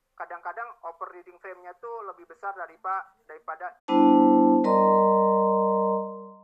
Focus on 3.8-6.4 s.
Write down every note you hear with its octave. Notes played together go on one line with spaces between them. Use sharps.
G3 B3 D4 E4 C5 A5
G3 A#4 D5 D#5 A#5 C6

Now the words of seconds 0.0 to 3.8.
kadang-kadang open reading frame-nya itu lebih besar daripada daripada